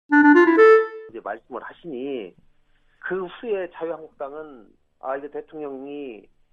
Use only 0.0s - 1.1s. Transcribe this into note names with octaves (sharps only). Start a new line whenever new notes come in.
D4
D4
F4
E4
A4